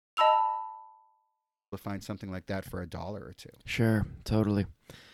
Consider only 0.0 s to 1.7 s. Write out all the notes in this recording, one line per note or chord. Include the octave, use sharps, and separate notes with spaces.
D#5 A5 B5 E6 F7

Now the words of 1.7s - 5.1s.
to find something like that for a dollar or two. Sure, totally.